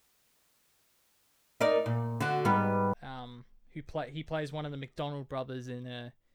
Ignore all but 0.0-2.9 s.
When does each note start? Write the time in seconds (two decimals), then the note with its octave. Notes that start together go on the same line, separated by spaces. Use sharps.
1.61 D#4 A#4 D5
1.86 A#2
2.20 D3 F#4
2.45 G#2 G3 B3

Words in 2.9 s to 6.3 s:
Um, who play he plays one of the McDonald brothers in uh,